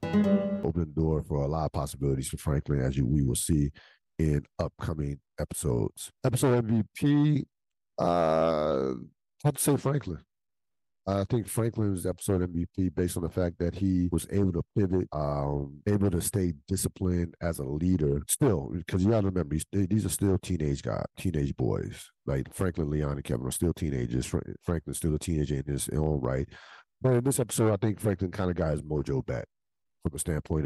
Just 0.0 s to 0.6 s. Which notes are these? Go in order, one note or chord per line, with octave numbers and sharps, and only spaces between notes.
E3
G#3
G3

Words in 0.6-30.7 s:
open the door for a lot of possibilities for Franklin, as you we will see in upcoming episodes. Episode MVP, uh, I have to say Franklin. I think Franklin's episode MVP based on the fact that he was able to pivot, um, able to stay disciplined as a leader. Still, because you got to remember, these are still teenage guys, teenage boys. Like Franklin, Leon, and Kevin are still teenagers. Franklin's still a teenager in his own right. But in this episode, I think Franklin kind of got his mojo back from a standpoint